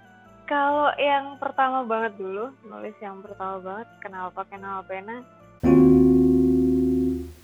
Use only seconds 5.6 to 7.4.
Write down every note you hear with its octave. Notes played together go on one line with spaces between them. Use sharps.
D#2 C4 F4 F#4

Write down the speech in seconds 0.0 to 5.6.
kalau yang pertama banget dulu, nulis yang pertama banget, kenapa pakai nama pena?